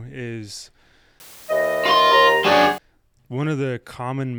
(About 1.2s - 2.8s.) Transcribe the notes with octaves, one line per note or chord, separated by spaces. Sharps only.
D#2 E3 D#5
F4 C6
D#2 A#5
F#3 D4 G#4